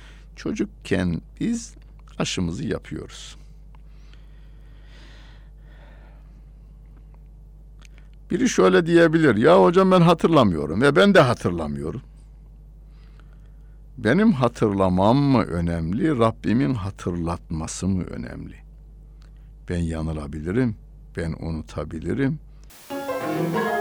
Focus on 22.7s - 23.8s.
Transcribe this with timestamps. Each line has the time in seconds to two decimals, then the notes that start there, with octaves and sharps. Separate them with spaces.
22.90 C#4
23.08 C5 E5
23.20 A#2 D#3
23.35 E3 F#3 C4
23.53 A3 A#4 F#5 A#5 C6 G#6
23.65 G#4 D#5 F5